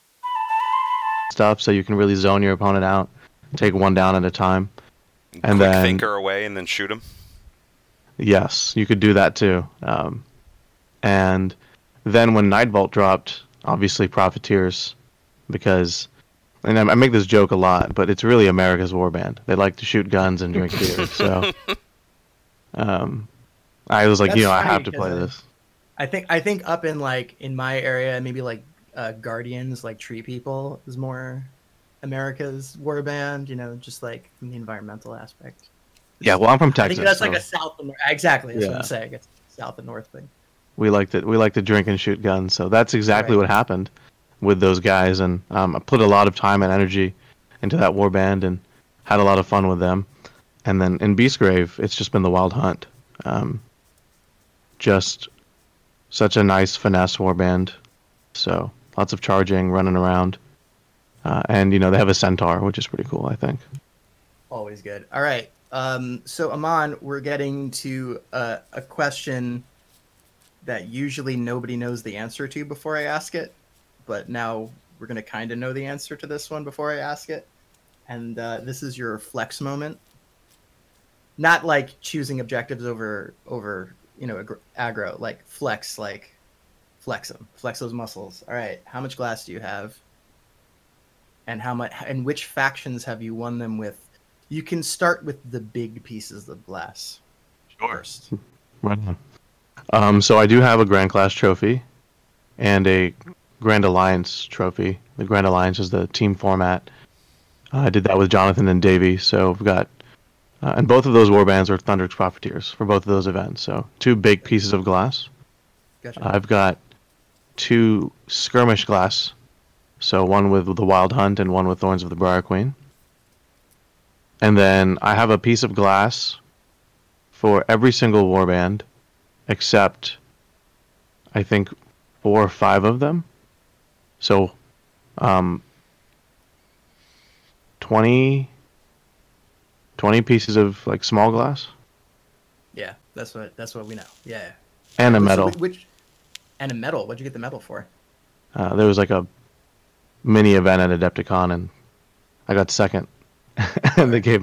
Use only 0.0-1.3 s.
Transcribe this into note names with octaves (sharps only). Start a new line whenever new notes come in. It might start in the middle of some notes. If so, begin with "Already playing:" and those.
B5
A5
A5
B5
C6
B5
A5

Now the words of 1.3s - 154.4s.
stuff, so you can really zone your opponent out, take one down at a time. And Quick then- thinker away and then shoot him. Yes, you could do that too. Um, and then when Nightvault dropped, obviously Profiteers, because, and I I make this joke a lot, but it's really America's warband. They like to shoot guns and drink beer. So, um, I was like, you know, I have to play this. I think I think up in like in my area, maybe like uh, Guardians, like Tree People, is more America's war band. You know, just like from the environmental aspect. Yeah, well, I'm from Texas. I think that's like a south and exactly. That's what I'm saying. It's south and north thing. we like to we like to drink and shoot guns. So that's exactly Right. what happened with those guys, and um, I put a lot of time and energy into that war band and had a lot of fun with them. And then in Beastgrave, it's just been the wild hunt. Um, just such a nice finesse war band. So lots of charging, running around, uh, and you know they have a centaur, which is pretty cool. I think. Always good. All right. Um, so Aman, we're getting to uh, a question that usually nobody knows the answer to before I ask it, but now we're gonna kind of know the answer to this one before I ask it. And uh, this is your flex moment. Not like choosing objectives over over you know aggr- aggro, like flex, like flex them, flex those muscles. All right, how much glass do you have? And how much? And which factions have you won them with? You can start with the big pieces of glass first. Right on. Um, so I do have a Grand Clash trophy and a Grand Alliance trophy. The Grand Alliance is the team format. Uh, I did that with Jonathan and Davey. So we've got, uh, and both of those warbands are Thundrik's Profiteers for both of those events. So two big pieces of glass. Gotcha. I've got two skirmish glass. So one with the Wild Hunt and one with Thorns of the Briar Queen. And then I have a piece of glass for every single warband except I think four or five of them. So um 20 20 pieces of like small glass yeah, that's what that's what we know. Yeah. and a medal. which, which and a medal? What'd you get the medal for? Uh, there was like a mini event at Adepticon and I got second and they gave